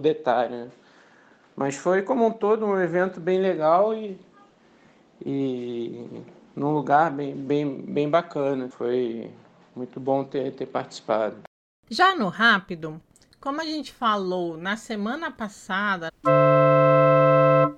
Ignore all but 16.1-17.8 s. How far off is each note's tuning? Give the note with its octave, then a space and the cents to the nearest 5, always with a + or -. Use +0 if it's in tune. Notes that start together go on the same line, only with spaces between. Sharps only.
D3 +0 C5 +0 E5 +0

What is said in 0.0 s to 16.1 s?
detalhe. Né? Mas foi como um todo um evento bem legal e, e num lugar bem, bem, bem bacana. Foi muito bom ter, ter participado. Já no Rápido, como a gente falou na semana passada,